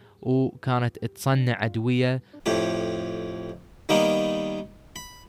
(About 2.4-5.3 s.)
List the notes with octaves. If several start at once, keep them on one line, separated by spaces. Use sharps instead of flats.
F2 A2 G4
D#3 G3 A#3 B3 D#4
B5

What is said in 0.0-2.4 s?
وكانت تصنع أدوية